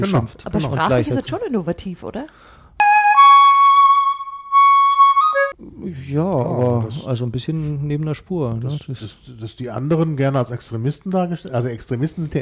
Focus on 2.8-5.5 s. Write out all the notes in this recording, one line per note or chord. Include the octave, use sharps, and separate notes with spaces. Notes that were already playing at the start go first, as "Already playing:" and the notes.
Already playing: G#5
C#6
C#6
C#6
C#6
D#6
C#5